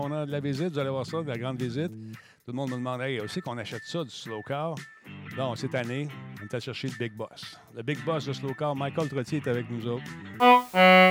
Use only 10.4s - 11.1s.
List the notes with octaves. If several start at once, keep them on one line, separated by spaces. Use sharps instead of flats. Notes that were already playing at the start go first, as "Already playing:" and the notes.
B3
F#3